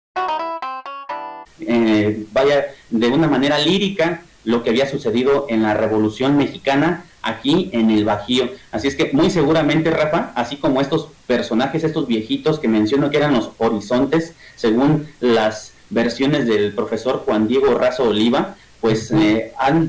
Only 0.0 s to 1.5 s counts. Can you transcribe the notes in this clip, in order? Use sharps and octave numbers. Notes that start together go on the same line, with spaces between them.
E3 G3 B3 F#4
D#4
E4
C4
C#4
E3 G3 B3 D4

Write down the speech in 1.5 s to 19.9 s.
eh, vaya, de una manera lírica lo que había sucedido en la Revolución Mexicana aquí en el Bajío. Así es que muy seguramente, Rafa, así como estos personajes, estos viejitos que menciono que eran los horizontes, según las versiones del profesor Juan Diego Razo Oliva, pues eh, han